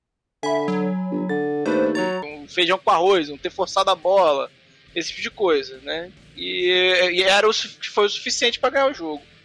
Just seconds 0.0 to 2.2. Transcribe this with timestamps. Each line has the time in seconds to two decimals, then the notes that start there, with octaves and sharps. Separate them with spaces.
0.43 D3 E5 G#5 B5
0.68 F#3
1.11 G1
1.29 D3 A6
1.66 D#2 A3 D4 B4 C5
1.95 F#3 C#5 A#5 A6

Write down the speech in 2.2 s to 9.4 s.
Um feijão com arroz, um ter forçado a bola, esse tipo de coisa, né? E, e era o, foi o suficiente para ganhar o jogo.